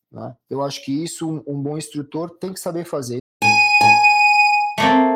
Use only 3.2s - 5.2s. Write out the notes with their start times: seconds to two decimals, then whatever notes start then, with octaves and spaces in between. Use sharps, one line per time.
3.42 G#5 D#7
3.81 G#5
4.78 A3 A#3 C4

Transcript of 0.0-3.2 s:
Né? Eu acho que isso um, um, bom instrutor tem que saber fazer.